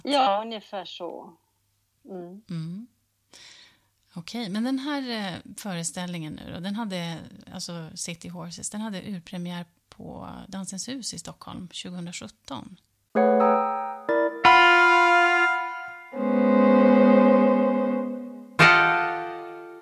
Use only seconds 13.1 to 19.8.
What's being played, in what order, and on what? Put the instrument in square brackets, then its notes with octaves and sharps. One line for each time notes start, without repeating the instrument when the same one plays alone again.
[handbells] A3 G#4 B4 C#5 F#5
G5 A#5 D#6 E6
E4 A#4 D5 B5 A6
[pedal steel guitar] F4 [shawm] F5 [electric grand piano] F#5 B5
[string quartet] G#3 B3 C#4 C5
[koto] F4 G4 A4 D#5 F5 F#5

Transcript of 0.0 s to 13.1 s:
Ja, ungefär så. Mm. Mm. Okej, okay, men den här eh, föreställningen nu då, den hade, alltså City Horses, den hade urpremiär på Dansens hus i Stockholm 2017.